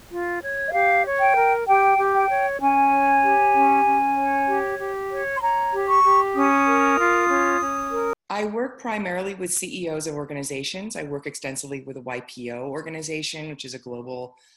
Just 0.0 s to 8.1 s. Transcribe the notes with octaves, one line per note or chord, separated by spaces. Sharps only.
F4
C#5
D#5
G4 F5
C#5
G5
A#4
G4 G5
G4
G5
C#5
C#4 G#5
C#5
G4
C#4
C#4
C#5
G4
G4
C#5
C6
C#5 A#5
G4
C#6
G4
C#4 D#6
A#4
F4
C#4
C#4
A#4